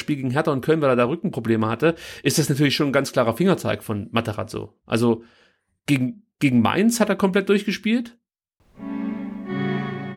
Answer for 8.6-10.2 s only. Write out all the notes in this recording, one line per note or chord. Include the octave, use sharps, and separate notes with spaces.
B2 G3 A3 C#4
A2 C#3 G3 F#4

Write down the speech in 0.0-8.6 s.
Spiel gegen Hertha und Köln, weil er da Rückenprobleme hatte, ist das natürlich schon ein ganz klarer Fingerzeig von Matarazzo. Also gegen, gegen Mainz hat er komplett durchgespielt,